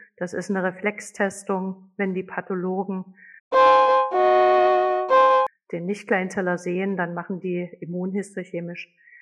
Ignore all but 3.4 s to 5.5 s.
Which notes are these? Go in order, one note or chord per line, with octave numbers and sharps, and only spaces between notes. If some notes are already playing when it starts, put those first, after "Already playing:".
C5 G#5
F#4 D#5
C5 G#5